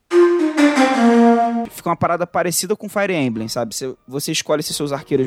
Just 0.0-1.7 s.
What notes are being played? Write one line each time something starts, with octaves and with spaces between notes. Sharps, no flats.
F4
D#4
D4
C4
A#3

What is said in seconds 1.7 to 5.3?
fica uma parada parecida com Fire Emblem, sabe? Você, você escolhe se seus arqueiros